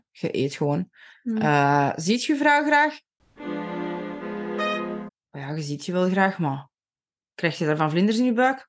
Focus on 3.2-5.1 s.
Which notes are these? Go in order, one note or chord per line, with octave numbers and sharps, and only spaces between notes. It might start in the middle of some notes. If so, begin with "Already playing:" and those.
F3 G#3 B3 D4
F3 G#3 B3
D#5